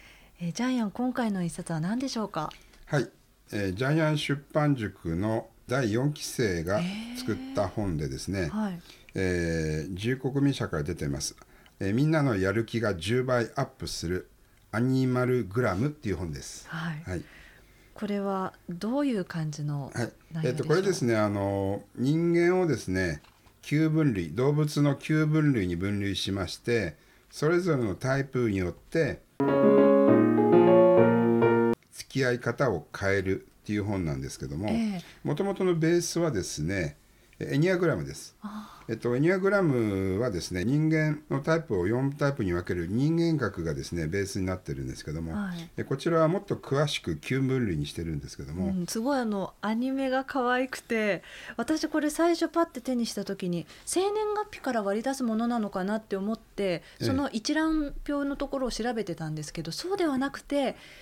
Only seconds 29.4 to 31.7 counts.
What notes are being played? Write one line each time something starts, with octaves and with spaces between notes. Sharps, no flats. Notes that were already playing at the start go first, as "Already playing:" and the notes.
Already playing: C#3
C#4
G#3
C#4
A#2 D#4
G#4
F3
C#5
A#2 A#4
A#2 A#4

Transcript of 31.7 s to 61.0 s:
付き合い方を変えるっていう本なんですけどももともとのベースはですねエニアグラムです。えっと、エニアグラムはですね人間のタイプを4タイプに分ける人間学がですねベースになってるんですけども、はい、こちらはもっと詳しく9分類にしてるんですけども、うん、すごいあのアニメが可愛くて 私これ最初パッて手にした時に生年月日から割り出すものなのかなって思ってその一覧表のところを調べてたんですけど、そうではなくて